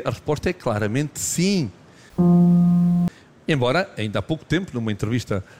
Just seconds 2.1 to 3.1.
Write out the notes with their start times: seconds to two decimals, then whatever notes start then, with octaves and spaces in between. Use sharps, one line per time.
2.18 F3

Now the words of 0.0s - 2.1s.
A resposta é claramente sim.